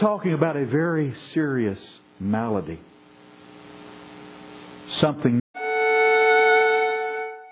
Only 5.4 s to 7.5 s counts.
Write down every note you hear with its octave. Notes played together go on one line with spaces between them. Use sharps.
A4 F#5